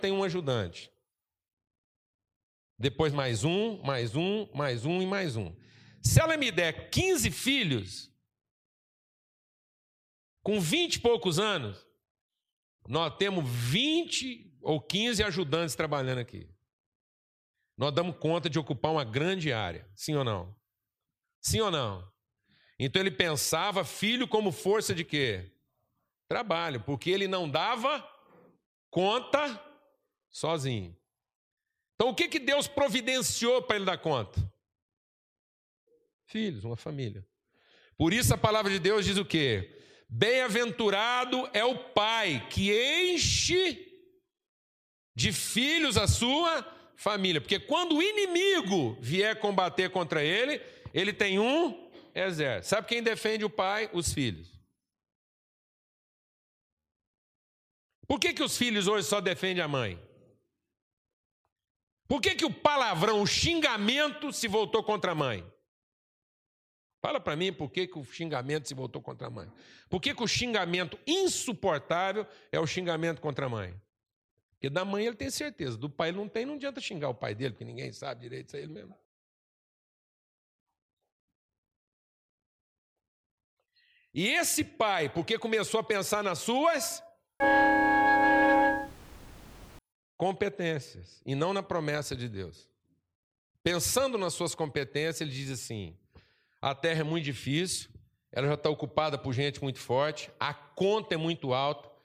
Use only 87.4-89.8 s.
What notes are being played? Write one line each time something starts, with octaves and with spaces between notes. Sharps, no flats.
G#2 C#4 D#4 C#5 G#5